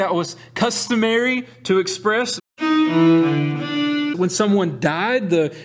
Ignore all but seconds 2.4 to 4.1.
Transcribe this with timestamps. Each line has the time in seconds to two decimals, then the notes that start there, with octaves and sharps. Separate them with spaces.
2.59 D#4
2.90 E3
3.23 D3
3.58 D4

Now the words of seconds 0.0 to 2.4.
that was customary to express